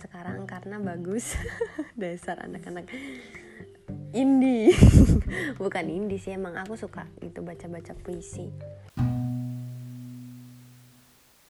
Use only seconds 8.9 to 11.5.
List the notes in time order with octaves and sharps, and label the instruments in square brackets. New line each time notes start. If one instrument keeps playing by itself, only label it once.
[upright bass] B2 B3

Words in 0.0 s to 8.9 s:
sekarang karena bagus. Dasar anak-anak. Indie bukan indie sih emang aku suka itu baca-baca puisi.